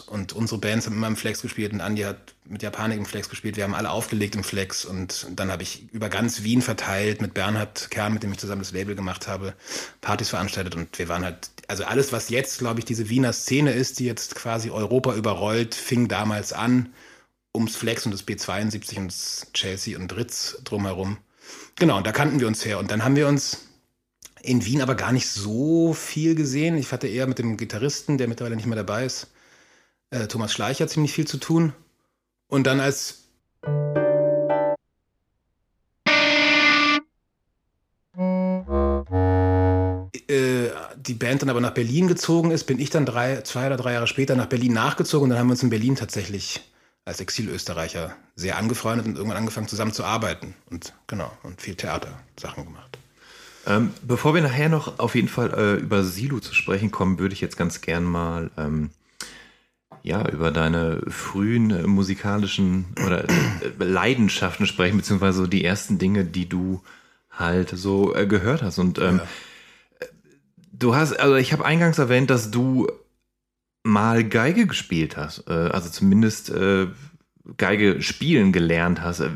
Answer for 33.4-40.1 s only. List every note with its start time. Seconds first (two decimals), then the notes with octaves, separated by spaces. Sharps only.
33.63 D3 B4
33.95 D4 D#4 F#4 G4 C5 D5
34.49 B4 D5 E5 G5 A5
36.08 D4 D#4
38.17 F#3
38.62 C#2
39.09 F#2